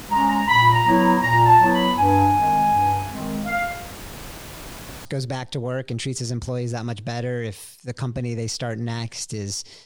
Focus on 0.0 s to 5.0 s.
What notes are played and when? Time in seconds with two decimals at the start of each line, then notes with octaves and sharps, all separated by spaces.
0.09 G#3 C#4 A#5
0.28 A#5
0.46 A#2 B5
0.71 A#5
0.84 F#3 B3 E4
0.97 A#5
1.21 A#2 A#5
1.46 A5
1.58 F#3 B3 E4
1.71 B5
1.95 G2 G#5
2.33 D#3 G#3 C4
2.69 G2
3.06 D#3 G#3 C4
3.44 F5